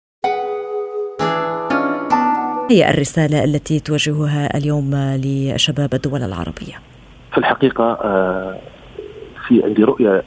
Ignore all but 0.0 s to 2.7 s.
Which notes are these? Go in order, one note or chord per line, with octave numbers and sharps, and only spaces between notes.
G#4 B4 F#5
E3 D4 G#4
C#4 D4 F4 D#5
B3 D4 D#4 A5
F#5
B4